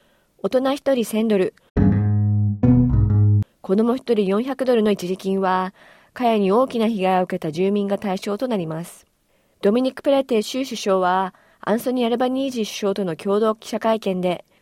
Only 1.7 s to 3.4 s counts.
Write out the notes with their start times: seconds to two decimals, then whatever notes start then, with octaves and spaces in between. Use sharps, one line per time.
1.77 E2 G2 C#3
1.92 G#2
2.63 D#1 B2 B3
2.89 B1 G#2
3.10 G#2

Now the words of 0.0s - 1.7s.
大人1人1000ドル、